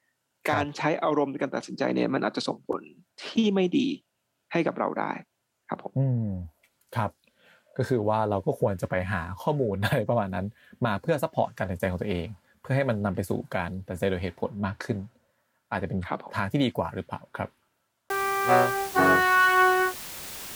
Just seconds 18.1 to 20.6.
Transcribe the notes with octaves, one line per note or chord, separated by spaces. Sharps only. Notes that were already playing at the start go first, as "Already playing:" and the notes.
Already playing: G4
B2 F#3
F#2 C#3 E3 F#4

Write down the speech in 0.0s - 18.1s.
การใช้อารมณ์ในการตัดสินใจเนี่ย มันอาจจะส่งผลที่ไม่ดีให้กับเราได้ครับผมอืมครับก็คือว่าเราก็ควรจะไปหาข้อมูลอะไรประมาณนั้น มาเพื่อ support การตัดสินใจของตัวเอง เพื่อให้มันนำไปสู่การตัดสินใจโดยเหตุผลมากขึ้นอาจจะเป็นครับผมทางที่ดีกว่าหรือเปล่าครับ